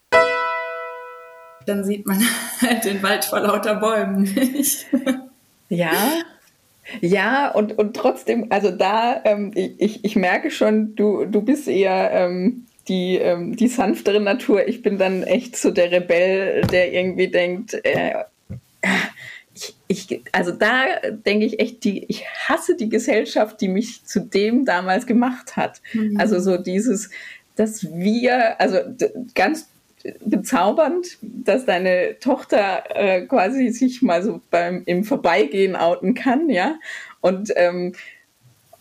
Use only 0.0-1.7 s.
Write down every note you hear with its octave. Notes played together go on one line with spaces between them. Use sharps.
B4 E5